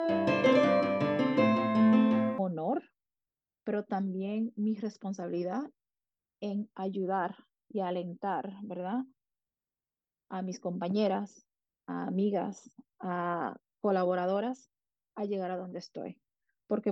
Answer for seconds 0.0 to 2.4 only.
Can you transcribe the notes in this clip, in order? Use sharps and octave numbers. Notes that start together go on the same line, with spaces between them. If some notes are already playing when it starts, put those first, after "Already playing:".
Already playing: E4
G2
D3 C5
C4 C5
D5
G2
G2
D3
C4
A2 C5
A2
A3
C4
A2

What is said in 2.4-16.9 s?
honor, pero también mi responsabilidad en ayudar y alentar, ¿verdad? A mis compañeras, a amigas, a colaboradoras a llegar a donde estoy. Porque